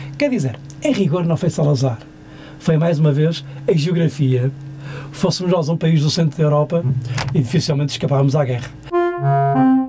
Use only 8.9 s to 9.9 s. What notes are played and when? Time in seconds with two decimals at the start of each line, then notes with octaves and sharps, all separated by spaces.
8.93 F4
9.20 C#3
9.55 C4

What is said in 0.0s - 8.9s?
Quer dizer, em rigor não foi Salazar. Foi mais uma vez a geografia. Fôssemos nós um país do centro da Europa e dificilmente escapávamos à guerra.